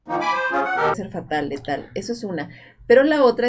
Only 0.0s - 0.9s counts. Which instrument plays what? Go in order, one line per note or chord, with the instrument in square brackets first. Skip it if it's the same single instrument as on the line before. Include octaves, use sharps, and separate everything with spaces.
[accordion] D#3 F3 A#3 D#4
G#5 B5 D6
C5
C#4 F4 G#4
F#5
D#2 B2 G4 A4 A#4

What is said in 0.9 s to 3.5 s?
ser fatal, letal. Eso es una. Pero la otra